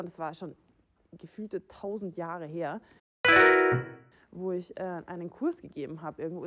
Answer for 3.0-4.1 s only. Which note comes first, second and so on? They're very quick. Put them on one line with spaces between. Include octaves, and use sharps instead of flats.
B4 E4 D5 F#4 A#4